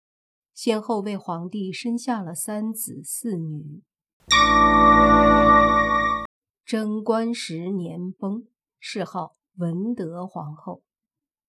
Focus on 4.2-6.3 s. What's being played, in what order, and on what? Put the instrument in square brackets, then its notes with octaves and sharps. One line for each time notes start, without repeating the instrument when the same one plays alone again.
[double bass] A1 D4 [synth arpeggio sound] C#6 D6 A#6